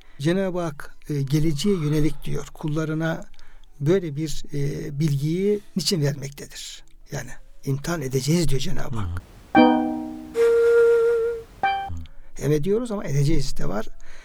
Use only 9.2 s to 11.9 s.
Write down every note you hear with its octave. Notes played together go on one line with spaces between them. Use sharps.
B3 D#4 G5
A#4
G5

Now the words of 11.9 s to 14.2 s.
hı. Hem ediyoruz ama edeceğiz de var.